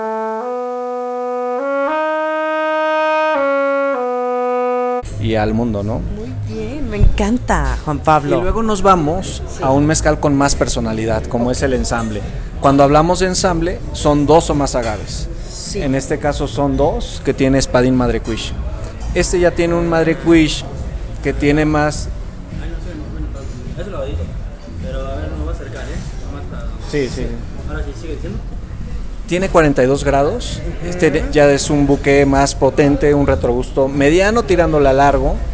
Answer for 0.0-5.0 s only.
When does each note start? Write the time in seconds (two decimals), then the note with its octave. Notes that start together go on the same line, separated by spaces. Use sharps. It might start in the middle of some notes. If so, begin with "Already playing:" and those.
Already playing: A3
0.41 B3
1.59 C#4
1.88 D#4
3.35 C#4
3.94 B3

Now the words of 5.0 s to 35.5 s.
y al mundo, ¿no? Muy bien, me encanta, Juan Pablo. Y luego nos vamos a un mezcal con más personalidad, como es el ensamble. Cuando hablamos de ensamble, son dos o más agaves. Sí. En este caso son dos, que tiene espadín madre cuish. Este ya tiene un madre cuish que tiene más... Es lavadito. Pero a ver, me voy a acercar, ¿eh? Nomás para- Sí, sí. Ahora sí, sigue diciendo. Tiene 42 grados. Este ya es un buque más potente, un retrogusto mediano tirándole a largo,